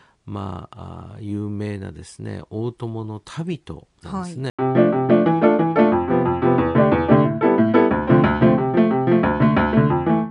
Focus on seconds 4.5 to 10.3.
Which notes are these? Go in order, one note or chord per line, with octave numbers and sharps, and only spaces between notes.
C3
F3 A3 D4
C3
F3 A3 D4
E3
A3 D4 F4 A4
E3
A3 D4 F4 A4
F2
C3 F3 B3
F2
C3 F3 B3
E2
D3 A3 D4 G4
E2
D3 A3 D4 G4
A2
G3 B3 E4 A4
A2
G3 B3 E4 A4
D2
D3 F3 A3 C4
D2
D3 F3 A3 C4
C3
F3 A3
C3
F3 A3
D2
D3 A3
D2
D3 A3
F2
E3 A3